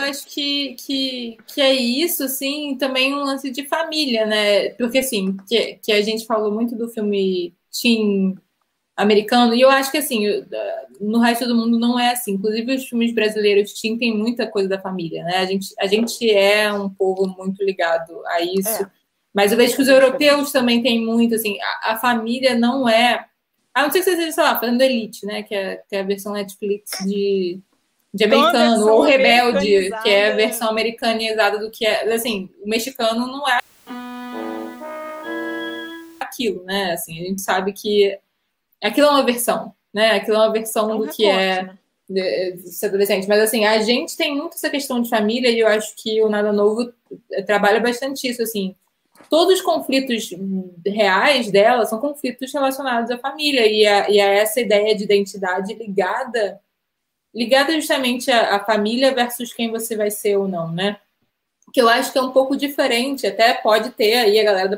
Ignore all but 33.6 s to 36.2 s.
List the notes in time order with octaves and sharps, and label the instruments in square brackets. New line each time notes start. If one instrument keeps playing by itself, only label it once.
[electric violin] B3
[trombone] A2
D#4
[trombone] A#2 [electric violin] E4 G#6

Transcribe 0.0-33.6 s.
acho que, que, que é isso, assim, também um lance de família, né? Porque, assim, que, que a gente falou muito do filme Teen americano. E eu acho que, assim, no resto do mundo não é assim. Inclusive, os filmes brasileiros tem muita coisa da família, né? A gente, a gente é um povo muito ligado a isso. É. Mas eu vejo que os europeus também têm muito, assim, a, a família não é. A não ser que seja, sei lá, fazendo Elite, né? Que é, que é a versão Netflix de, de americano, ou Rebelde, que é a versão americanizada do que é. Assim, o mexicano não é